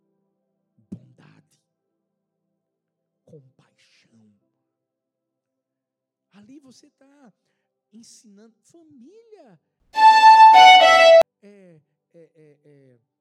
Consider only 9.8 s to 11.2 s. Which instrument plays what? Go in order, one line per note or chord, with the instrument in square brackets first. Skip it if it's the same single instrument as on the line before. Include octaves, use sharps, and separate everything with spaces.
[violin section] A5
F#5
E5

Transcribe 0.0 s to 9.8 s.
bondade, compaixão. Ali você está ensinando. Família